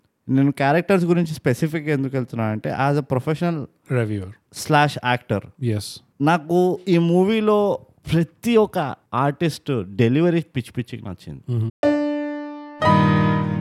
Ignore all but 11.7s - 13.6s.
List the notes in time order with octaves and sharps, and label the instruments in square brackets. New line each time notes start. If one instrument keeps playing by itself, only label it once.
[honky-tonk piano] D4
[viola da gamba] G2 A#2 D#3 [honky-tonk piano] D#5 B5